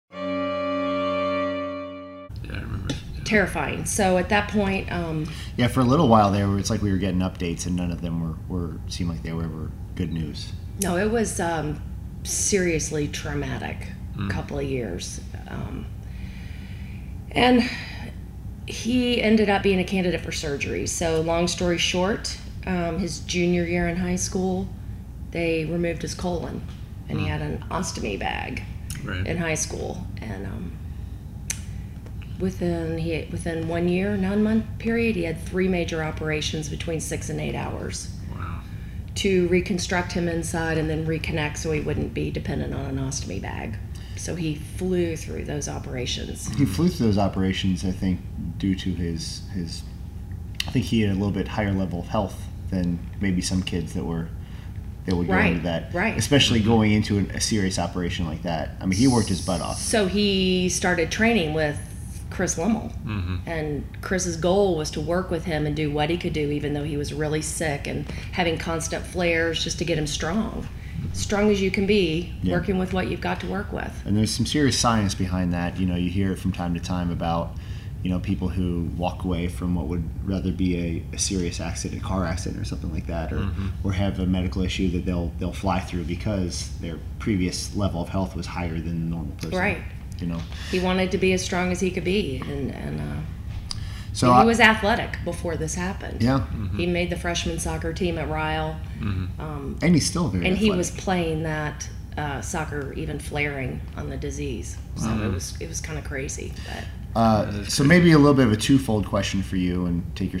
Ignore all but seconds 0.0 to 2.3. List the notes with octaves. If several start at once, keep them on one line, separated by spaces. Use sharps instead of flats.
F#2 C#4 D5